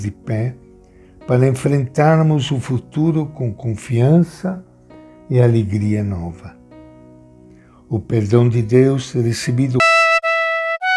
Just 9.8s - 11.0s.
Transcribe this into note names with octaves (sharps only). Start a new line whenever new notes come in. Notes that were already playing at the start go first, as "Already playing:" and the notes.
Already playing: E5
E5
F#5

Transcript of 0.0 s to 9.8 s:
de pé para enfrentarmos o futuro com confiança e alegria nova o perdão de Deus recebido